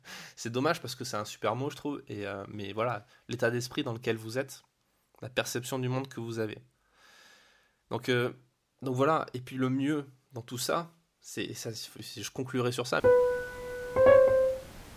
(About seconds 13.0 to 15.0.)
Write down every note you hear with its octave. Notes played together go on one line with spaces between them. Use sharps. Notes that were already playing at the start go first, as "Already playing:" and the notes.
B4
C5
C#5
C5
C5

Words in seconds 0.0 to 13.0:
c'est dommage parce que c'est un super mot je trouve. Euh, mais voilà, l'état d'esprit dans lequel vous êtes, la perception du monde que vous avez. Donc, euh, donc voilà, et puis le mieux dans tout ça, c'est ça, je conclurai sur ça,